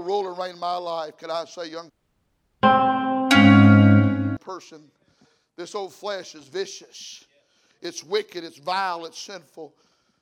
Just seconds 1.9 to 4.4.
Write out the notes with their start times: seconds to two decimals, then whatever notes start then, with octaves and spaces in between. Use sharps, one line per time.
2.63 C4
3.31 G#2 C#4 F5